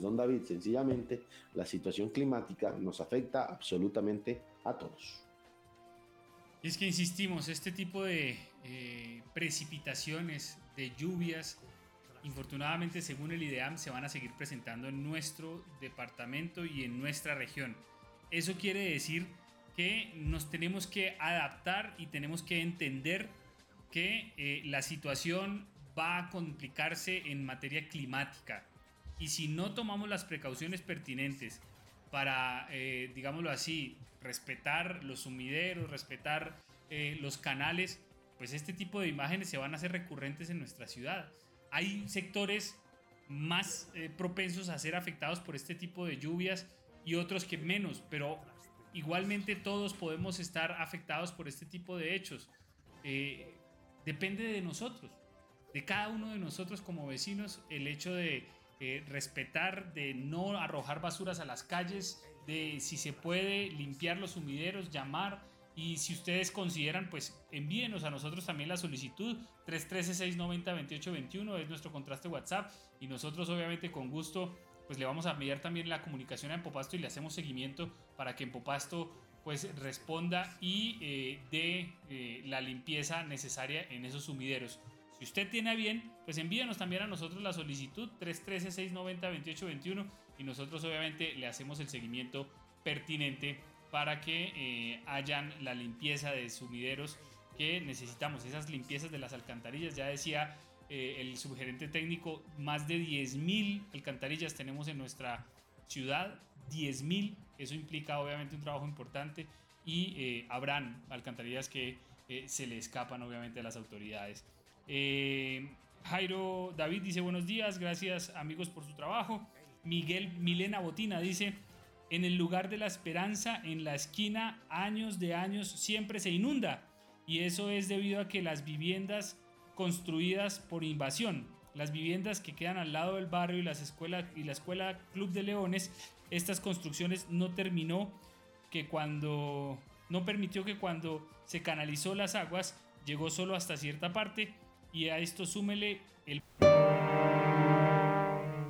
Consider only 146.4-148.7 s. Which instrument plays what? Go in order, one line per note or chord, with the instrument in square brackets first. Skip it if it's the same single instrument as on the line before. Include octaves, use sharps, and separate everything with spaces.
[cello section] D3 D#3 [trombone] G3 [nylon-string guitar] D5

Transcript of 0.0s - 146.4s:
don David, sencillamente la situación climática nos afecta absolutamente a todos. Es que insistimos, este tipo de eh, precipitaciones, de lluvias, infortunadamente según el IDEAM se van a seguir presentando en nuestro departamento y en nuestra región. Eso quiere decir que nos tenemos que adaptar y tenemos que entender que eh, la situación va a complicarse en materia climática. Y si no tomamos las precauciones pertinentes para, eh, digámoslo así, respetar los sumideros, respetar eh, los canales, pues este tipo de imágenes se van a hacer recurrentes en nuestra ciudad. Hay sectores más eh, propensos a ser afectados por este tipo de lluvias y otros que menos, pero igualmente todos podemos estar afectados por este tipo de hechos. depende de nosotros, de cada uno de nosotros como vecinos, el hecho de eh, respetar, de no arrojar basuras a las calles, de si se puede limpiar los sumideros, llamar. Y si ustedes consideran, pues envíenos a nosotros también la solicitud. 313-690-2821 es nuestro contraste WhatsApp. Y nosotros obviamente con gusto pues le vamos a enviar también la comunicación a Empopasto y le hacemos seguimiento para que Empopasto pues responda y eh, dé eh, la limpieza necesaria en esos sumideros. Si usted tiene bien, pues envíenos también a nosotros la solicitud 313-690-2821 y nosotros obviamente le hacemos el seguimiento pertinente para que eh, hayan la limpieza de sumideros que necesitamos, esas limpiezas de las alcantarillas. Ya decía el subgerente técnico, más de 10.000 alcantarillas tenemos en nuestra ciudad, 10.000 eso implica obviamente un trabajo importante y eh, habrán alcantarillas que eh, se le escapan obviamente a las autoridades. Eh, Jairo David dice buenos días, gracias amigos por su trabajo. Miguel Milena Botina dice, en el lugar de la esperanza, en la esquina, años de años, siempre se inunda. Y eso es debido a que las viviendas construidas por invasión, las viviendas que quedan al lado del barrio y, las escuelas, y la escuela Club de Leones estas construcciones no terminó que cuando no permitió que cuando se canalizó las aguas llegó solo hasta cierta parte y a esto súmele el